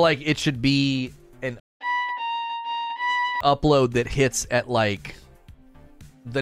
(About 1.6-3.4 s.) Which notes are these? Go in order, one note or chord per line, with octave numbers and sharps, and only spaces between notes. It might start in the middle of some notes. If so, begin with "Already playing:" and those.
B5
A#5
A#5
B5